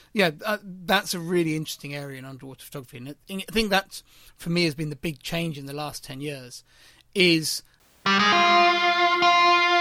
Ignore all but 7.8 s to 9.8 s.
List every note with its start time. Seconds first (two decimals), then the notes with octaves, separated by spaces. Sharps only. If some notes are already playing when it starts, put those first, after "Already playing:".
8.06 G3
8.19 G#3
8.32 F4
9.22 F4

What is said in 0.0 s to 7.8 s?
yeah, uh, that's a really interesting area in underwater photography, and I think that for me has been the big change in the last ten years. Is